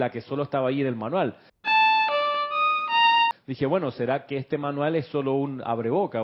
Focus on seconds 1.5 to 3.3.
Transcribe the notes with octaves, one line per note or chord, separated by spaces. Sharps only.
A5
D5
D#6
A#5